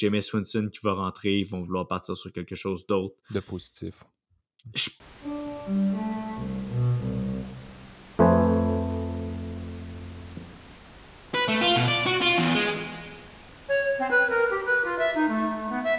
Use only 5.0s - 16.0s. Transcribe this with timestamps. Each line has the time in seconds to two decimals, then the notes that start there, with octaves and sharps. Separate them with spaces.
5.23 D4
5.66 G3
5.96 A3
6.35 C2
6.69 B2
7.02 C2
8.19 F2 A3 B4 C5 G#5
11.34 B4
11.48 A3
11.61 F4
11.76 B2
11.88 D5
12.06 F#4
12.21 F4
12.38 E2
12.55 G#3
13.68 C#5
13.99 C4
14.10 B4
14.29 A#4
14.50 G4
14.65 B4
14.84 F4
14.98 E5
15.15 D#4
15.28 A3
15.69 B3
15.83 E5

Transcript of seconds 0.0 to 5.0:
James Winston qui va rentrer, ils vont vouloir partir sur quelque chose d'autre. De positif. Je